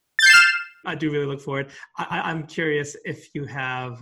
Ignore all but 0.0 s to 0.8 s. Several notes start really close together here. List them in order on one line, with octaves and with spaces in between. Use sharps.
A6 G6 C7 E7 F6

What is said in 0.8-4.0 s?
I do really look forward. I, am curious if you have.